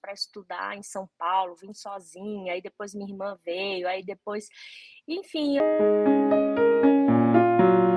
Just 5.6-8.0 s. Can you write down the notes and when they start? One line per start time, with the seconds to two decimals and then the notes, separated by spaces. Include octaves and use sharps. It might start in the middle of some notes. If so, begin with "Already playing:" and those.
Already playing: D#4 G#4
5.79 G#3
6.06 C#4
6.31 D#5
6.56 A#4
6.83 C#4
7.08 A#2
7.34 F4
7.59 F#3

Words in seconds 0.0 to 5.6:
para estudar em São Paulo, vim sozinha, aí depois minha irmã veio, aí depois. Enfim,